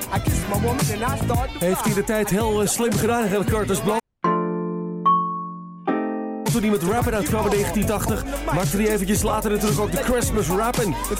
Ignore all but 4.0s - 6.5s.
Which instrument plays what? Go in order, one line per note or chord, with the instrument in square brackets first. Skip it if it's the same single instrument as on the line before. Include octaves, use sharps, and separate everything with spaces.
[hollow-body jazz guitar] F3 A3 D4 [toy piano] C6
[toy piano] C#6
[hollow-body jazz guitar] A3 C4 D#4 G4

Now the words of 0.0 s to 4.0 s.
I kissed Heeft hij de tijd heel eh, slim gedaan, eigenlijk Curtis Blow.